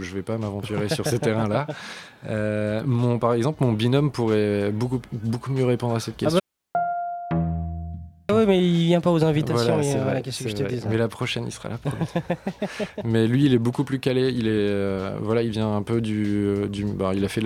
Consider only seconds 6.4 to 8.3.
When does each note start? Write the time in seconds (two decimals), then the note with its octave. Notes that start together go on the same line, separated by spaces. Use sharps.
6.75 F5
7.31 E2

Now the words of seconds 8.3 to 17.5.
bah ouais, mais il vient pas aux invitations. Voilà, euh, vrai, que je te dis Mais la prochaine, il sera là. mais lui, il est beaucoup plus calé. Il est, euh, voilà, il vient un peu du, du bah, il a fait de